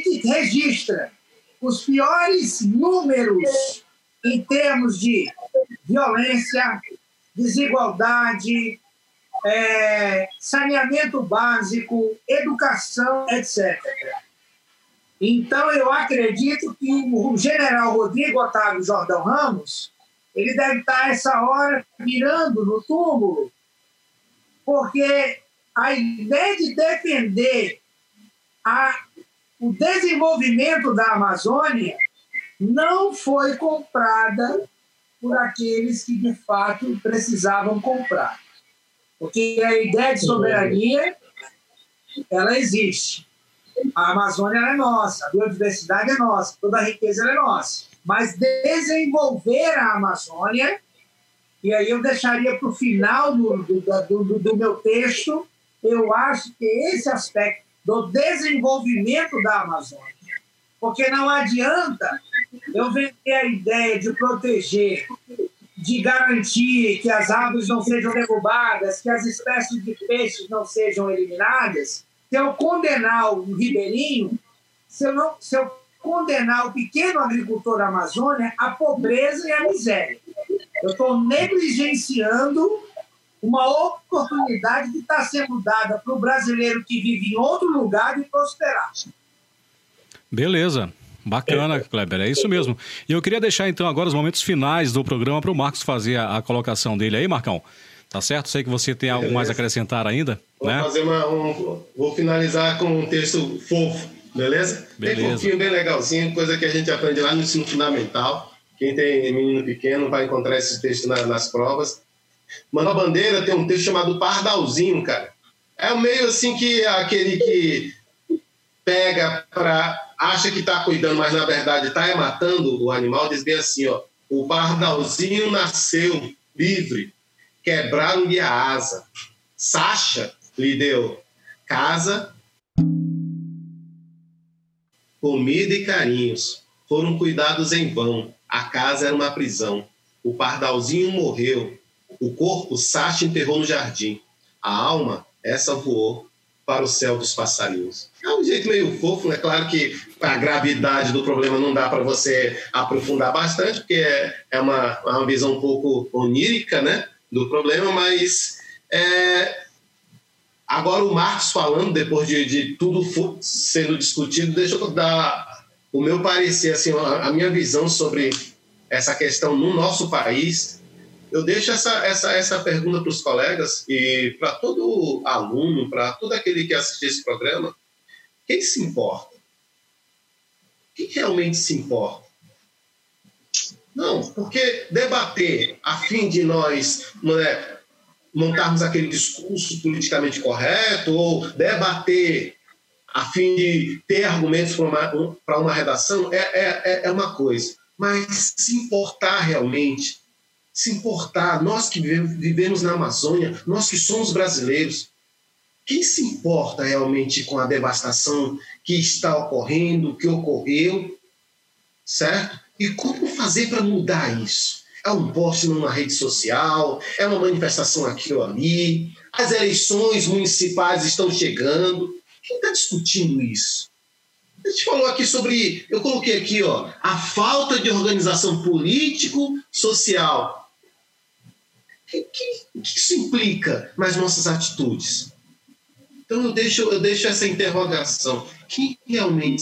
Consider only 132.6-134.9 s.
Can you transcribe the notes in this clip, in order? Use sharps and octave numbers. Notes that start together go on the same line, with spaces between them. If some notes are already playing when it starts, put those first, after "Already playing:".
E3 C4 D4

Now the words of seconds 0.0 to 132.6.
que registra os piores números em termos de violência, desigualdade, é, saneamento básico, educação, etc. Então, eu acredito que o general Rodrigo Otávio Jordão Ramos ele deve estar essa hora mirando no túmulo, porque a ideia de defender a o desenvolvimento da Amazônia não foi comprada por aqueles que de fato precisavam comprar. Porque a ideia de soberania ela existe. A Amazônia é nossa, a biodiversidade é nossa, toda a riqueza é nossa. Mas desenvolver a Amazônia, e aí eu deixaria para o final do, do, do, do meu texto, eu acho que esse aspecto do desenvolvimento da Amazônia. Porque não adianta eu vender a ideia de proteger, de garantir que as árvores não sejam derrubadas, que as espécies de peixes não sejam eliminadas, se eu condenar o ribeirinho, se eu, não, se eu condenar o pequeno agricultor da Amazônia à pobreza e à miséria. Eu estou negligenciando uma oportunidade que está sendo dada para o brasileiro que vive em outro lugar de prosperar. Beleza. Bacana, é. Kleber, é isso mesmo. E eu queria deixar então agora os momentos finais do programa para o Marcos fazer a, a, colocação dele aí, Marcão. Tá certo? Sei que você tem algo mais a acrescentar ainda. Vou né? fazer uma, um, vou finalizar com um texto fofo, beleza? beleza? Bem fofinho, bem legalzinho, coisa que a gente aprende lá no ensino fundamental. Quem tem menino pequeno vai encontrar esse texto na, nas provas. Mano Bandeira tem um texto chamado Pardalzinho, cara. É meio assim que aquele que pega para acha que está cuidando, mas na verdade está matando o animal, diz bem assim, ó, o pardalzinho nasceu livre, quebraram-lhe a asa. Sacha lhe deu casa,